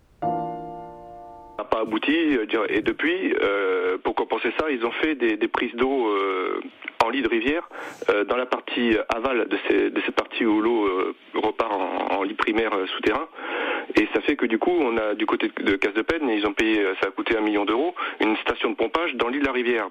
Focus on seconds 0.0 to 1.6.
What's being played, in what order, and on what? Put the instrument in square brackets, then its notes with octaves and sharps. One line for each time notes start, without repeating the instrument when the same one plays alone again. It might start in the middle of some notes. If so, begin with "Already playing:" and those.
[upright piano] E3 A#3 D4 F4 F5